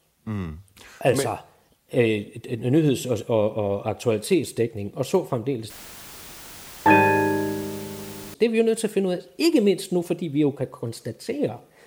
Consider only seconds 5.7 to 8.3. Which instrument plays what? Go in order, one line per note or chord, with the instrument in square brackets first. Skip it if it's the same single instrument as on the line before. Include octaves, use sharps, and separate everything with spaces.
[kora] G#2 D#3 G3 [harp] A5 G#6 D#7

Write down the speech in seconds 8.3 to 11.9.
Det er vi jo nødt til at finde ud af, ikke mindst nu, fordi vi jo kan konstatere,